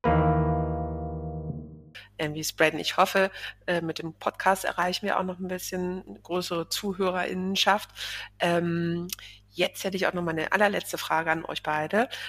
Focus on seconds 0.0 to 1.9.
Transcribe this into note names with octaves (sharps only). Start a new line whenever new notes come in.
D#2 E3 A#3 B4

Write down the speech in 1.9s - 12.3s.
irgendwie spreaden. Ich hoffe, äh, mit dem Podcast erreichen wir auch noch ein bisschen größere Zuhörerinnenschaft. Ähm, jetzt hätte ich auch noch mal eine allerletzte Frage an euch beide,